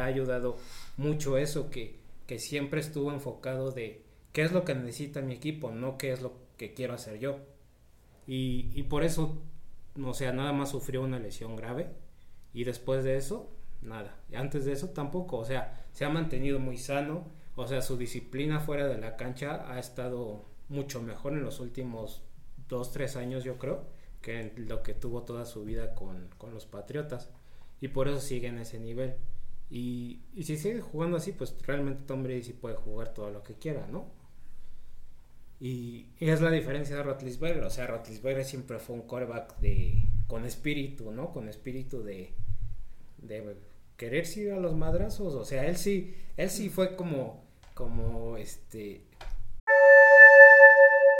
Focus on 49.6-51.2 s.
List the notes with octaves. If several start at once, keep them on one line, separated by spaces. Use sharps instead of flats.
C#5 A5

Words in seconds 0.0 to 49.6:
ayudado mucho eso, que, que siempre estuvo enfocado de qué es lo que necesita mi equipo, no qué es lo que quiero hacer yo. Y, y por eso, o sea, nada más sufrió una lesión grave y después de eso, nada. Y antes de eso tampoco, o sea, se ha mantenido muy sano, o sea, su disciplina fuera de la cancha ha estado mucho mejor en los últimos dos, tres años, yo creo, que en lo que tuvo toda su vida con, con los Patriotas. Y por eso sigue en ese nivel. Y, y si sigue jugando así, pues realmente Tom Brady sí puede jugar todo lo que quiera, ¿no? Y, es la diferencia de Rotlisberger. O sea, Rotlisberger siempre fue un quarterback de, con espíritu, ¿no? Con espíritu de, de quererse ir a los madrazos. O sea, él sí, él sí fue como, como este,